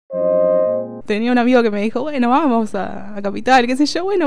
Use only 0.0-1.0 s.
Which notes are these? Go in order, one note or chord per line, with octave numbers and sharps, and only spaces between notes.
F#2 F3 C4 D#4 C5 D#5
A#2 G#3 C4